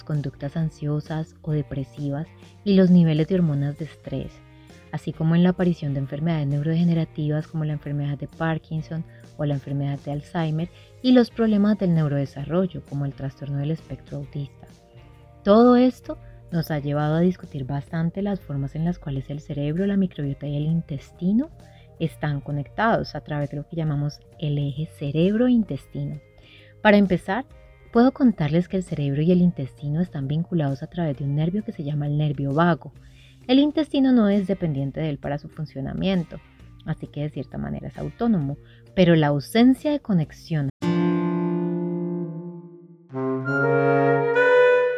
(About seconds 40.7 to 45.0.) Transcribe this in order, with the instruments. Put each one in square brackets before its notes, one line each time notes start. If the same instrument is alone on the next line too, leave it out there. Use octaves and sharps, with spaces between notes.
[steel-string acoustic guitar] E3 F3 D4
[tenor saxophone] C3
[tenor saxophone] C#3 [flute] F6
[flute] A#4
[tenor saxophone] B4 [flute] D5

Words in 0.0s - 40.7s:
conductas ansiosas o depresivas y los niveles de hormonas de estrés, así como en la aparición de enfermedades neurodegenerativas como la enfermedad de Parkinson o la enfermedad de Alzheimer y los problemas del neurodesarrollo como el trastorno del espectro autista. Todo esto nos ha llevado a discutir bastante las formas en las cuales el cerebro, la microbiota y el intestino están conectados a través de lo que llamamos el eje cerebro-intestino. Para empezar, puedo contarles que el cerebro y el intestino están vinculados a través de un nervio que se llama el nervio vago. El intestino no es dependiente de él para su funcionamiento, así que de cierta manera es autónomo, pero la ausencia de conexión